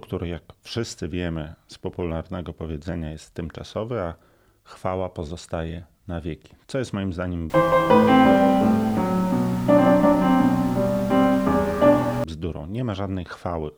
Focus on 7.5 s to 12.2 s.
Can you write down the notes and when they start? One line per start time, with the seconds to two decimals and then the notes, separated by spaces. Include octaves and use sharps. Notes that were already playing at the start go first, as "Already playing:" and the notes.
7.54 E3 C5
7.72 C5
7.90 A2 B4
8.07 C4
8.25 G3
8.61 A2
8.97 F#3
9.32 B2
9.68 F#3 D4
9.78 C4
9.86 D4
10.03 F#3 D4
10.22 C4
10.39 B2
10.75 G3
11.10 G3 C4
11.46 E2
11.81 B2 D4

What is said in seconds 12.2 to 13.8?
bzdurą. Nie ma żadnej chwały